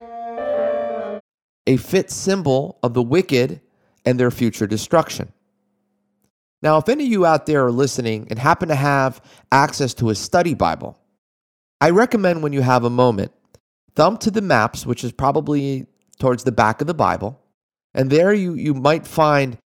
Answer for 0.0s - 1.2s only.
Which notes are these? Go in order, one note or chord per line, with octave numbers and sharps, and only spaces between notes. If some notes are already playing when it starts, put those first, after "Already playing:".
Already playing: A#3
C4 D5
A3
A#3
A3
G#3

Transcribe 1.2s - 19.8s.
a fit symbol of the wicked and their future destruction. Now, if any of you out there are listening and happen to have access to a study Bible, I recommend when you have a moment, thumb to the maps, which is probably towards the back of the Bible, and there you, you might find